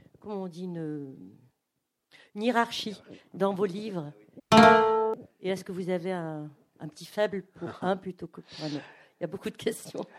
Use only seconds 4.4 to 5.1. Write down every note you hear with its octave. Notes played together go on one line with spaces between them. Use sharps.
A3
A#3
A3